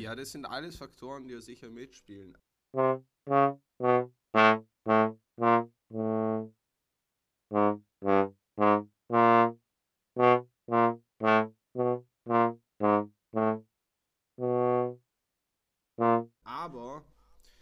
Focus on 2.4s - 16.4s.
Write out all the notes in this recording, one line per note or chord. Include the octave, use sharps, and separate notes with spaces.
C3
C#3
B2
A2
A2
A#2
A2
G#2
G2
G#2
A#2
B2
A#2
A2
B2
A#2
G#2
A2
B2
A#2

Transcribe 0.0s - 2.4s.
Ja, das sind alles Faktoren, die ja sicher mitspielen.